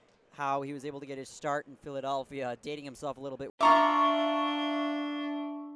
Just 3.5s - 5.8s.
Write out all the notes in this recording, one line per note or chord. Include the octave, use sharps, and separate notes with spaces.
D4 F4 E5 A#5 C#6 D6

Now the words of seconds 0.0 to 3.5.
how he was able to get his start in Philadelphia, dating himself a little bit